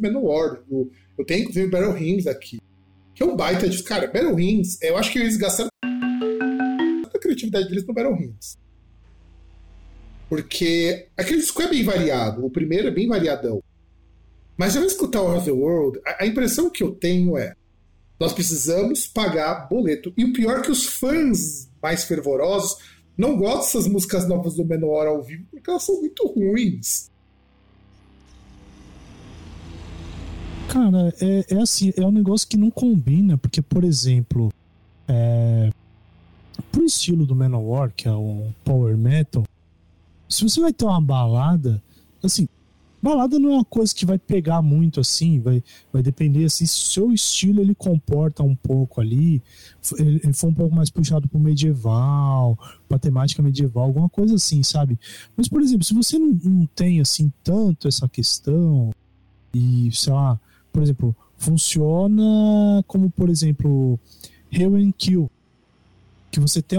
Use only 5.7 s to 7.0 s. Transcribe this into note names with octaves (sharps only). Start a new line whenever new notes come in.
B3
B3
A4
C4
C4
E4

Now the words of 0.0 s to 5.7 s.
Manowar. Eu, eu tenho, inclusive, Battle Rings aqui. Que é um baita de. Cara, Battle Rings, eu acho que eles gastaram